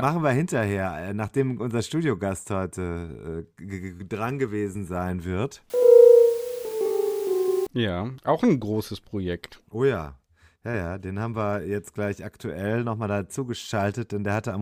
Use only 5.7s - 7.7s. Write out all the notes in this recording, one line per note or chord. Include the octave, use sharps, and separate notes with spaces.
B4
A#4
A4
G4
G#4
G4
F#4
G4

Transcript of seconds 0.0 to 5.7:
Machen wir hinterher, äh, nachdem unser Studiogast heute äh, dran gewesen sein wird.